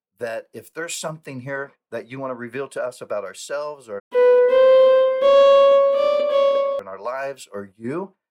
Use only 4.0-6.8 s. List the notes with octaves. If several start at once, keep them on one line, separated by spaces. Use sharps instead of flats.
B4
C5
C#5
D5
C#5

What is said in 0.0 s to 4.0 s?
that if there's something here that you want to reveal to us about ourselves or